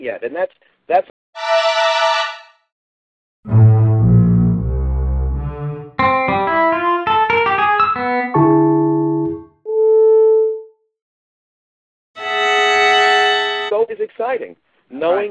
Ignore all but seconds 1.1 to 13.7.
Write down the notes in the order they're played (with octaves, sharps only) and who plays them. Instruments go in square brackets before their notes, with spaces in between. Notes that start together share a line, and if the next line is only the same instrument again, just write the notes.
[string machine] E5 A5 A#5 D6 E6 F#6
[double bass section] A2
A#1
C2
D3
[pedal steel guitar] C4
G3
E4
F4
A4
A#4
G4
G#4
E6
B3
[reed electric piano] D3 E4 G#4 A5 C#6
[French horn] A4
[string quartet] G#4 E5 F#5 A5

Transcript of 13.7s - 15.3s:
always exciting, knowing